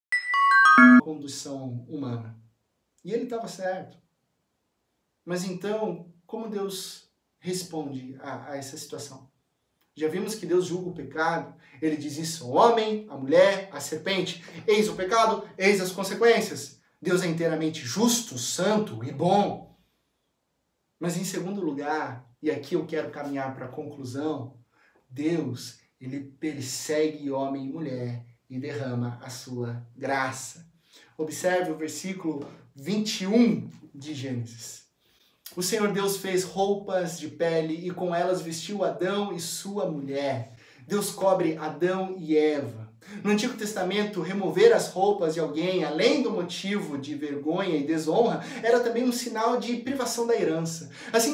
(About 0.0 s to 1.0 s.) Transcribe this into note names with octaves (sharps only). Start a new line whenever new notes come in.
B6
C#6
G6
D#6
B3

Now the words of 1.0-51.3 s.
à condução humana. E ele estava certo. Mas então, como Deus responde a, a, essa situação? Já vimos que Deus julga o pecado. Ele diz isso ao homem, à mulher, à serpente. Eis o pecado, eis as consequências. Deus é inteiramente justo, santo e bom. Mas em segundo lugar, e aqui eu quero caminhar para a conclusão, Deus, ele persegue homem e mulher e derrama a sua graça. Observe o versículo 21 de Gênesis. O Senhor Deus fez roupas de pele e com elas vestiu Adão e sua mulher. Deus cobre Adão e Eva. No Antigo Testamento, remover as roupas de alguém, além do motivo de vergonha e desonra, era também um sinal de privação da herança. Assim,